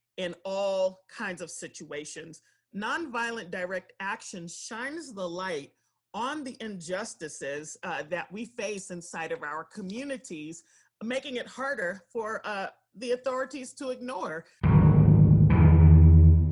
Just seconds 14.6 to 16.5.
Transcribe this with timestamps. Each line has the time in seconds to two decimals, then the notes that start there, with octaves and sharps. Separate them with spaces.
14.63 D#1 G#1 D2 F#3
15.50 E2 D#3 E3